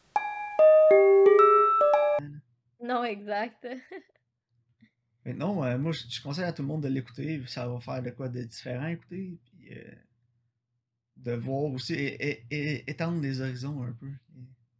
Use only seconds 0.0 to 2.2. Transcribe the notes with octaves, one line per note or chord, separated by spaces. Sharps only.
G#5
D#5
G4
G#4
E6
D5
G#5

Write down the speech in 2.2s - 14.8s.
Là. Non, exact. Mais non, euh, moi, je, je conseille à tout le monde de l'écouter. Ça va faire de quoi de différent écouter. Puis, euh, de voir aussi, et, et- et- étendre les horizons un peu.